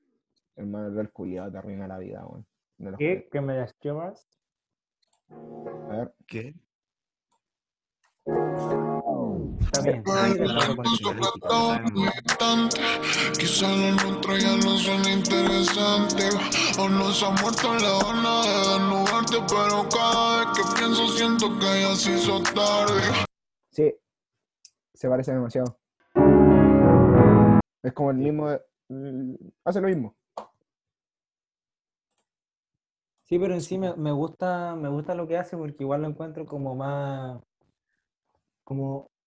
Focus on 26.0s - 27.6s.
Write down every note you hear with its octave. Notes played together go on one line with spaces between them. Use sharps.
D2 C#3 G#3 D4 F#4
G#2 G#3 C#4 G#4
F#1 E2 B2
A1 A2 G#3 B3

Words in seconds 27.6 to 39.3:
Es como el mismo. mm, hace lo mismo. Sí, pero en sí me, me gusta, me gusta lo que hace porque igual lo encuentro como más, como